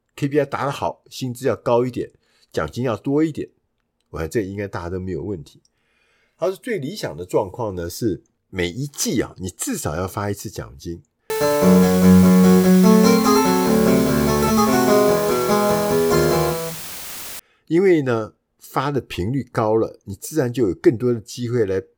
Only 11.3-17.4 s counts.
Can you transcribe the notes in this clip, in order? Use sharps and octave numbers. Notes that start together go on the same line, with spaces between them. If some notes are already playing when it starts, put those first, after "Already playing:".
Already playing: A4
D3
F#2
F#3
F#2
F#2
F#3
F#3
A3
C4 A#4
C4 G#4
A4
F#3
D2
C3
D2
A3
A4
A3
G#4
C3
F#4
G#3
E2
B2
G#3
E2
E2
D#2 F4
E3